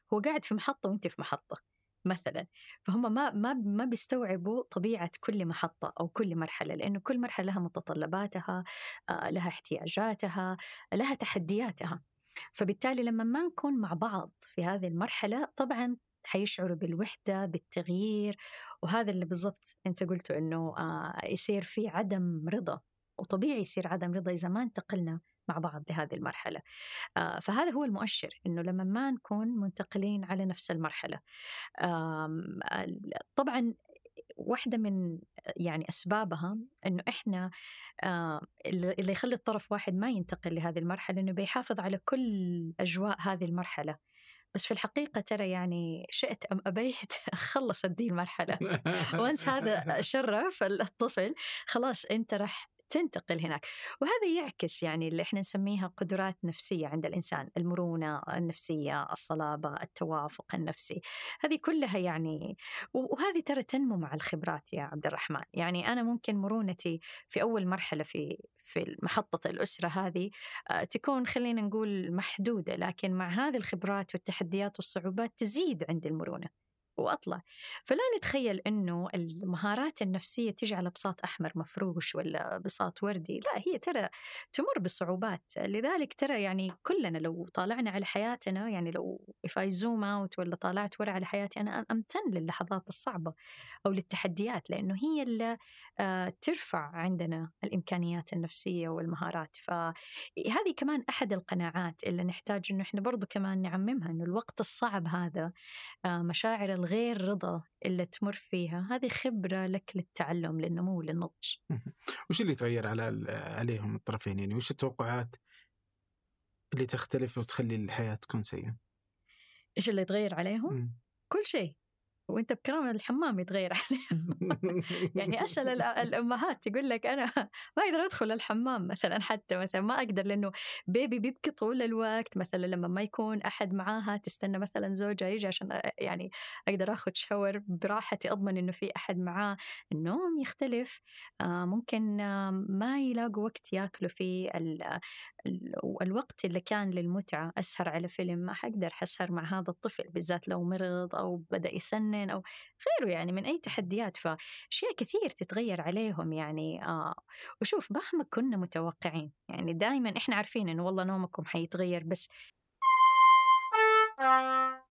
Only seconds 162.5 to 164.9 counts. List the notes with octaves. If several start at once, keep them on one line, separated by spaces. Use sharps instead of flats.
C6
A4
C4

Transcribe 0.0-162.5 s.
هو قاعد في محطة وأنت في محطة مثلا. فهم ما ما ما بيستوعبوا طبيعة كل محطة أو كل مرحلة لأنه كل مرحلة لها متطلباتها آه، لها احتياجاتها لها تحدياتها. فبالتالي لما ما نكون مع بعض في هذه المرحلة طبعا حيشعروا بالوحدة بالتغيير. وهذا اللي بالضبط أنت قلته إنه آه، يصير في عدم رضا. وطبيعي يصير عدم رضا إذا ما انتقلنا مع بعض لهذه المرحلة. آه فهذا هو المؤشر إنه لما ما نكون منتقلين على نفس المرحلة. طبعا واحدة من يعني أسبابها إنه إحنا اللي يخلي الطرف واحد ما ينتقل لهذه المرحلة إنه بيحافظ على كل أجواء هذه المرحلة. بس في الحقيقة ترى يعني شئت أم أبيت خلصت دي المرحلة. وأنس هذا شرف الطفل خلاص أنت راح تنتقل هناك. وهذا يعكس يعني اللي إحنا نسميها قدرات نفسية عند الإنسان المرونة النفسية الصلابة التوافق النفسي. هذه كلها يعني وهذه ترى تنمو مع الخبرات يا عبد الرحمن. يعني أنا ممكن مرونتي في أول مرحلة في في محطة الأسرة هذه آه، تكون خلينا نقول محدودة لكن مع هذه الخبرات والتحديات والصعوبات تزيد عند المرونة. وأطلع. فلا نتخيل إنه المهارات النفسية تجي على بساط أحمر مفروش ولا بساط وردي. لا هي ترى تمر بصعوبات. لذلك ترى يعني كلنا لو طالعنا على حياتنا يعني لو if I zoom out ولا طالعت ورا على حياتي أنا أمتن للحظات الصعبة أو للتحديات لأنه هي اللي آه، ترفع عندنا الإمكانيات النفسية والمهارات. فهذه كمان أحد القناعات اللي نحتاج إنه إحنا برضو كمان نعممها إنه الوقت الصعب هذا آه، مشاعر الغير رضا اللي تمر فيها هذه خبرة لك للتعلم للنمو للنضج. وش اللي تغير على عليهم الطرفين يعني؟ وش التوقعات اللي تختلف وتخلي الحياة تكون سيئة؟ إيش اللي يتغير عليهم؟ م. كل شيء. وأنت بكرامة الحمام يتغير عليه. يعني أسأل الأمهات تقول لك أنا ما أقدر أدخل الحمام مثلا حتى مثلا ما أقدر لأنه بيبي بيبكي طول الوقت. مثلا لما ما يكون أحد معاها تستنى مثلا زوجها يجي عشان يعني أقدر آخذ شاور براحتي أضمن إنه في أحد معاه. النوم يختلف. آه، ممكن آه، ما يلاقوا وقت ياكلوا فيه الوقت اللي كان للمتعة. أسهر على فيلم ما حقدر حسهر مع هذا الطفل بالذات لو مرض أو بدأ يسنن. سنين أو غيره يعني من أي تحديات فأشياء كثير تتغير عليهم يعني آه. وشوف مهما كنا متوقعين يعني دائما إحنا عارفين إنه والله نومكم حيتغير بس